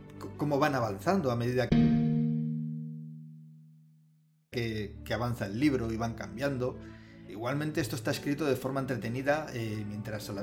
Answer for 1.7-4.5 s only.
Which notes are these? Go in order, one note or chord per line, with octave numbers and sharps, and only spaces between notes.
D#3 A#3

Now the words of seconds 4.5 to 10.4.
que, avanza el libro y van cambiando. Igualmente esto está escrito de forma entretenida eh, mientras a la